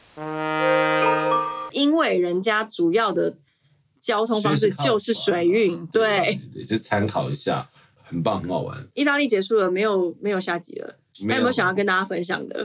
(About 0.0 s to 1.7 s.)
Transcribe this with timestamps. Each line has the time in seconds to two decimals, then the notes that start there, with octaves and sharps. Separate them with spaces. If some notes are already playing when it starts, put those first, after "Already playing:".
0.18 D#3
0.60 C5
1.02 A4 A#5
1.31 D6